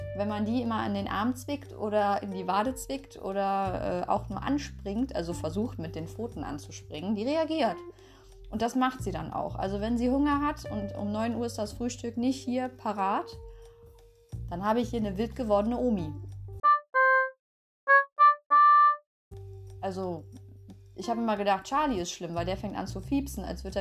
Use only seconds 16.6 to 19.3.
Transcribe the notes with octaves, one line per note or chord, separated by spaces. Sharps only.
D5
C5
C#5
D5
D5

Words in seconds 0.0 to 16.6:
wenn man die immer an den Arm zwickt oder in die Wade zwickt oder äh, auch nur anspringt, also versucht mit den Pfoten anzuspringen, die reagiert. Und das macht sie dann auch. Also wenn sie Hunger hat und um 9 Uhr ist das Frühstück nicht hier parat, dann habe ich hier eine wild gewordene Omi.